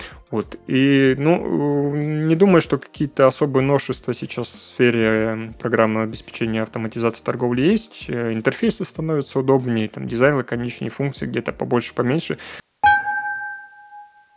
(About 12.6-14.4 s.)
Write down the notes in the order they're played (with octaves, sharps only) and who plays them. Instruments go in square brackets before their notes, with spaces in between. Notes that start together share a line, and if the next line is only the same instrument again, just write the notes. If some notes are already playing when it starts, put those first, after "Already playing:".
[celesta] G#5 G6